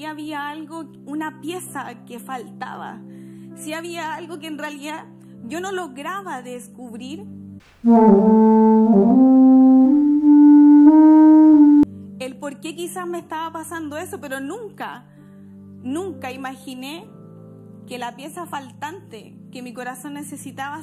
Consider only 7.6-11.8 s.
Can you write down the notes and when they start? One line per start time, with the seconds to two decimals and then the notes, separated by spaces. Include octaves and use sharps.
7.84 A#3
7.96 A3
8.08 G3
8.18 A3
8.86 A#3
8.93 G3
9.02 A#3
9.10 C4
9.85 D4
10.19 D4
10.86 D#4
11.53 D4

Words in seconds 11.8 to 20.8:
el por qué quizás me estaba pasando eso, pero nunca, nunca imaginé que la pieza faltante que mi corazón necesitaba